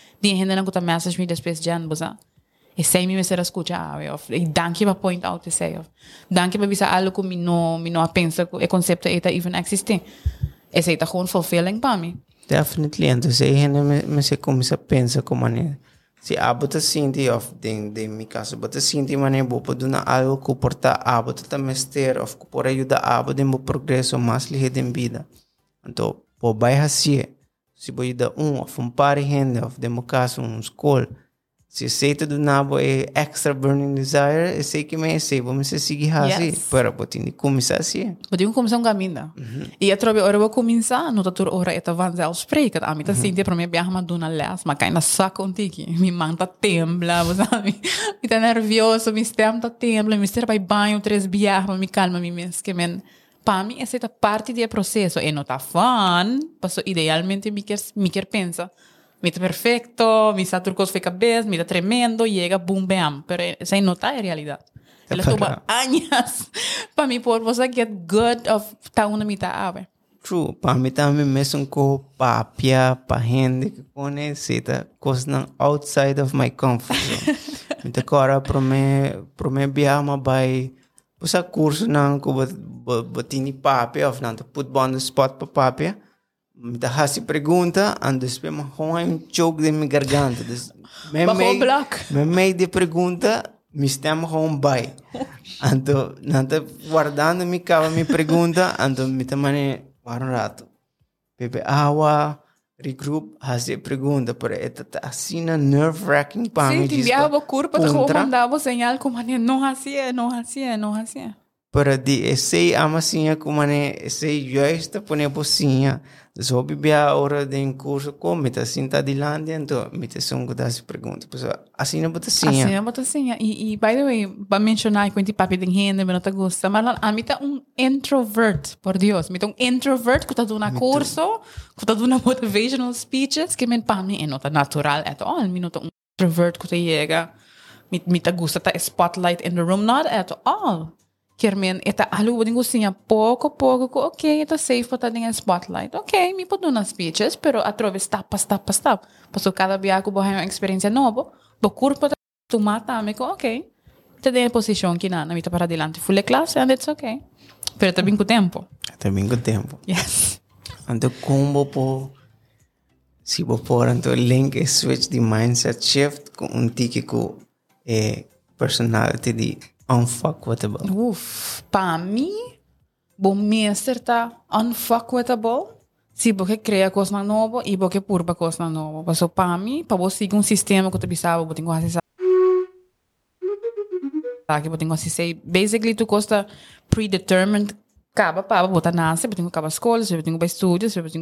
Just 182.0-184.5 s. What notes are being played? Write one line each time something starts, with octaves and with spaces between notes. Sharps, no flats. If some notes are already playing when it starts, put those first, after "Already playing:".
F#4
F#4
G#4
A#4
G#4
F#4
C#4
D#4
B4